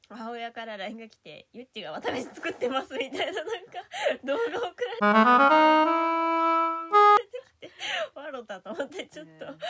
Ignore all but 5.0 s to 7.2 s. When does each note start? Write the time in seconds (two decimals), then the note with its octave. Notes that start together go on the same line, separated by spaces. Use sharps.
5.02 G#3
5.13 A3
5.25 B3
5.38 C#4
5.50 D#4
5.86 E4
6.93 G#4